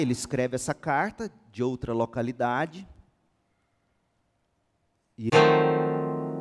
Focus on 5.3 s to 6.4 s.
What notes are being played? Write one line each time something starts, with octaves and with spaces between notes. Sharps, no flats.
D#3 F3 F#3 A3 C4 D#4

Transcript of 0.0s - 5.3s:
ele escreve essa carta de outra localidade. E